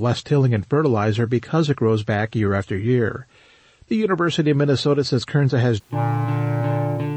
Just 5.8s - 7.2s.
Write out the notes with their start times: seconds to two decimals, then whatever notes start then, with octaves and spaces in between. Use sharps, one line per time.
5.92 A#2 D3
6.28 D3
6.64 D3
7.00 D3